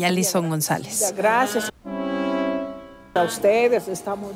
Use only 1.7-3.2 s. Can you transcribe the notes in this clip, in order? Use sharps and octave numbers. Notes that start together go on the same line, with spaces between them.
G3 C4 C#4 E4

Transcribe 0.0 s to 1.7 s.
Alison González. Gracias